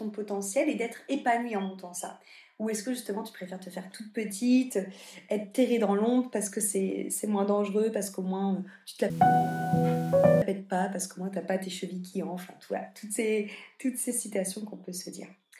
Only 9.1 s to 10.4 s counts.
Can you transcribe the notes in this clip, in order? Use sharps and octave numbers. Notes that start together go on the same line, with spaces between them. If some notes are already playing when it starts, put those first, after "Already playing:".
Already playing: E3 B3
E3 B3 F#5
E3 B3
C#5
E3 B3 D5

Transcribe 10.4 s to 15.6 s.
pètes pas, parce qu'au moins tu n'as pas tes chevilles qui enflent, voilà, toutes ces, toutes ces citations qu'on peut se dire.